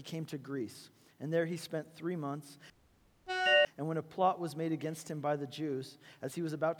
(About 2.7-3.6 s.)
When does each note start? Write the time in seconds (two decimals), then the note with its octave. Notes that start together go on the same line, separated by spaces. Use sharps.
3.29 F#4
3.46 D5 A#6 F7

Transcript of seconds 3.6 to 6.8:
And when a plot was made against him by the Jews, as he was about